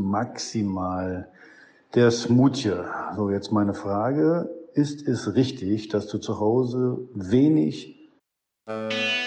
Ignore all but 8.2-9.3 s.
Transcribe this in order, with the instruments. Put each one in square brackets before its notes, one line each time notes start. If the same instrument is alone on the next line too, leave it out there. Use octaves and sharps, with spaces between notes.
[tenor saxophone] A2
[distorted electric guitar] B3